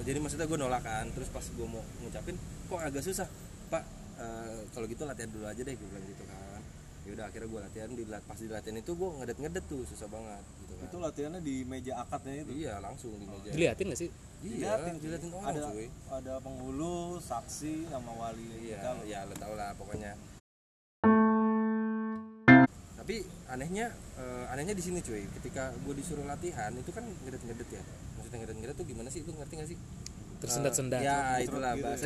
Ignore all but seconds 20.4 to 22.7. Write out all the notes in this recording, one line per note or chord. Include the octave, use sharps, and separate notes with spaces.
A3
C3 E4 F5 G6 A6 C7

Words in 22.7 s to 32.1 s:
Tapi anehnya, eh, anehnya di sini cuy. Ketika gue disuruh latihan itu kan ngedet-ngedet ya. Maksudnya ngedet-ngedet tuh gimana sih? Lu ngerti gak sih? tersendat-sendat Ya Cerut-cerut itulah gitu bahasa.